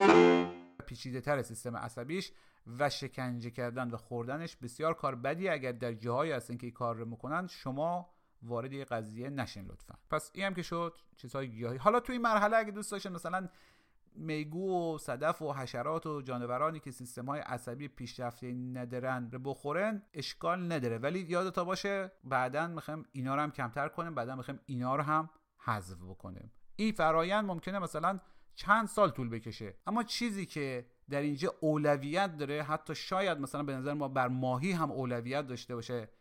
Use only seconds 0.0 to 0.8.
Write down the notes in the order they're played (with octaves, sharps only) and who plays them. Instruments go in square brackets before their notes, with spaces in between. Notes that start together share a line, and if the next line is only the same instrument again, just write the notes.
[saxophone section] G3
E2
F2